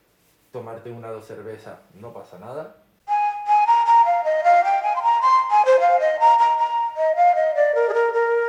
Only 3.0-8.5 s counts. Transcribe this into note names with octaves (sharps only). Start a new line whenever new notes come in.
G#5
G#5
A#5
A#5
F5
D#5
F5
G5
G#5
C6
A#5
C6
G#5
C5
F5
D#5
A#5
A#5
A#5
D#5
F5
D#5
D5
A#4
G#4
A#4
A#4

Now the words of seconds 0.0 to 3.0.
tomarte una o dos cervezas no pasa nada,